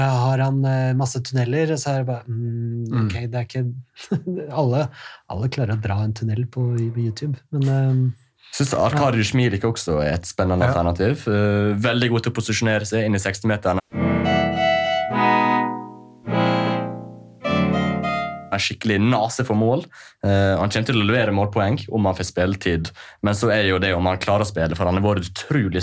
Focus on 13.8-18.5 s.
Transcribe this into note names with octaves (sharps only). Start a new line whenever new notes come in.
F2 C3 E3 G3 A#3
E5 F#5
E5 F#5
B2 G#3 B3 D#4
A#2 F3 G#3 C4 E4
F2 D3 F#3 A3 C4 D5 E5
D#5 F5
D#5 F5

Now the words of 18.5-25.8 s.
Er skikkelig nase for mål. Eh, han kommer til å levere målpoeng om han får spilletid, men så er jo det om han klarer å spille, for han har vært utrolig